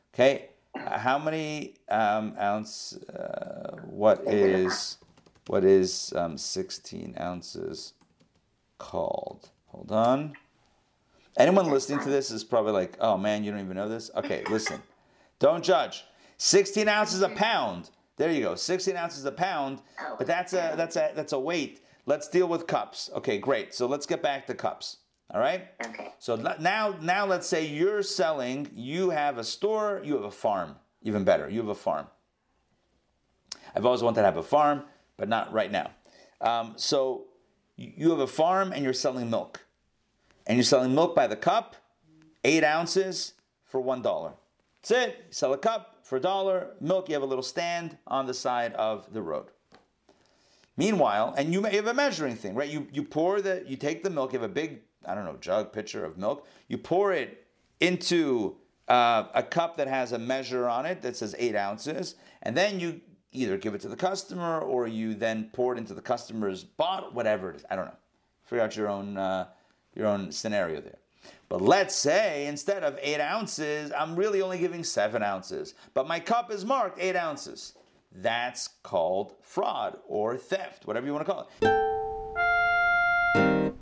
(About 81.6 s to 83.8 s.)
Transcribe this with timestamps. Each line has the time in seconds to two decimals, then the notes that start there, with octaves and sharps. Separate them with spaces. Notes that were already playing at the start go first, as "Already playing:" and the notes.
81.62 A4 G5
82.38 F5
83.35 D#3 G3 C4